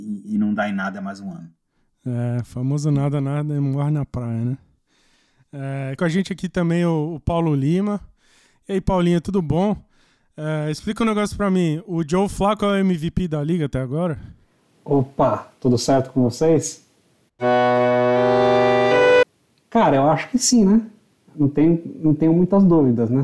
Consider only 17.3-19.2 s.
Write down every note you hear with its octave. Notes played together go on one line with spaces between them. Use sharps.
B2 F#4
F#4
G4
D3 B4